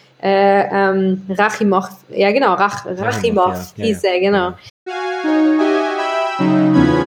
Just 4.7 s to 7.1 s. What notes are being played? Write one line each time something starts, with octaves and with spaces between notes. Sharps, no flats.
F#4 F5 G#5
D#4 C#5
F#4 G4 D#5 E5 G#5
E5 G5 B5 E6
C#3 F#3 D#4
E2 F3 B3 C#4 B5 G#6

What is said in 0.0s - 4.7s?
Äh, ähm, Rachimov, ja genau, Rach, Rachimov ja, hieß ja, er, genau,